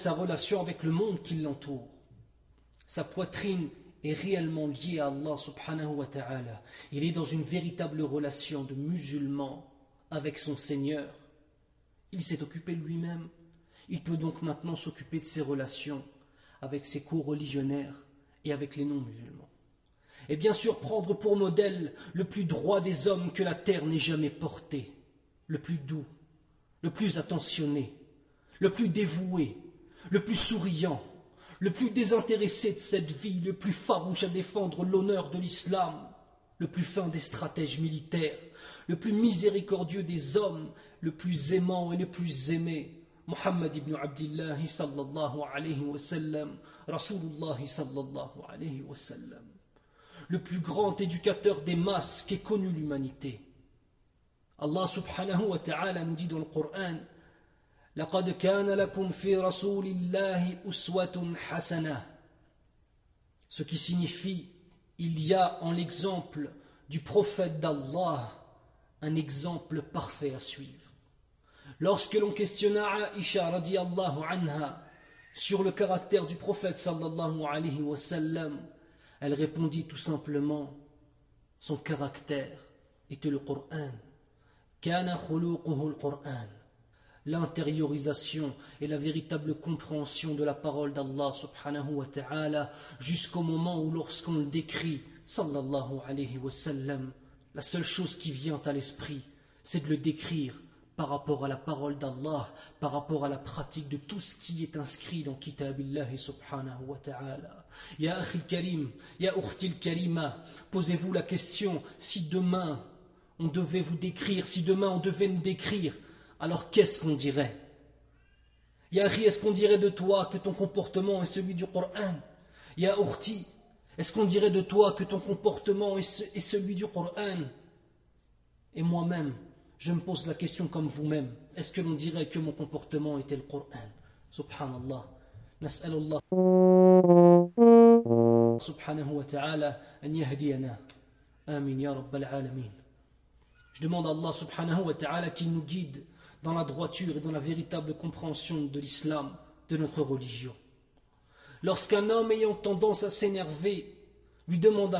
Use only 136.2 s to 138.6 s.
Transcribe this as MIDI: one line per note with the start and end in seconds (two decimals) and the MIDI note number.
136.33 137.04 54
137.04 137.40 53
137.58 137.96 58
138.06 138.56 46